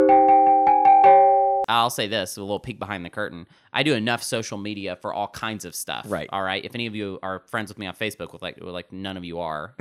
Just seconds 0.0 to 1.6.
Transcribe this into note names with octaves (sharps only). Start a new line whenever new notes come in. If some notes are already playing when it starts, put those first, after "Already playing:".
Already playing: D#4 G4 C5
G5
G5
G5
G#5
G5
G4 C#5 G5